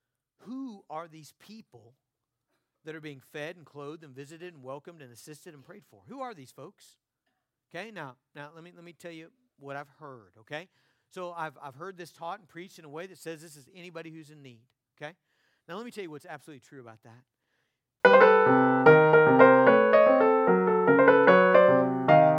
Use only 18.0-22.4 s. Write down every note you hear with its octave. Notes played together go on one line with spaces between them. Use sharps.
G3 B4
C5
A4 B4
C3
D#3 A#4
A#4
C3
A#4 C5
A3 B4 C#5
C#5 D#5
C4
A4
F#3 A#4
A4
C#3 A#4
C5
A4 B4
F#3 B4 C#5
C5 D5
C3
D#3 D#5 F5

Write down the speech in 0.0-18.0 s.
who are these people that are being fed and clothed and visited and welcomed and assisted and prayed for? Who are these folks? Okay, now, now let me let me tell you what I've heard, okay? So I've, I've heard this taught and preached in a way that says this is anybody who's in need. Okay? Now, let me tell you what's absolutely true about that.